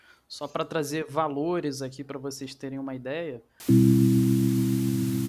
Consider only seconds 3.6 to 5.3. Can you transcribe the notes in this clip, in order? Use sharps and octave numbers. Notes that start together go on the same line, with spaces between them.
B2 G3 C4 E4